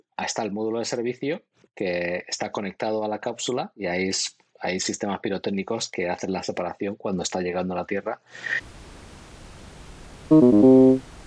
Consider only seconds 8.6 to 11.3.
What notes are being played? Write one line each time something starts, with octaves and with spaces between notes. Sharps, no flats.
D#3
B2
G#2
C3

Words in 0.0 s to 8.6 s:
está el módulo de servicio que está conectado a la cápsula y ahí hay sistemas pirotécnicos que hacen la separación cuando está llegando a la Tierra.